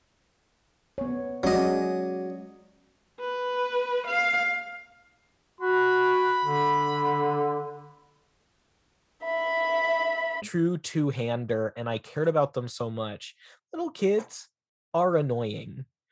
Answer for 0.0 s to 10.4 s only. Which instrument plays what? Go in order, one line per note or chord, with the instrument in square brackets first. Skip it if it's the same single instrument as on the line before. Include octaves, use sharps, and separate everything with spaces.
[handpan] B3 C#5
[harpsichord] F#3 D#5 [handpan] G#3 C#4 D5
[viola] B4
F5
[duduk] F#4 [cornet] B5
[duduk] D3
[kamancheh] E5 B5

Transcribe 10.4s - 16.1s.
true two-hander, and I cared about them so much. Little kids are annoying.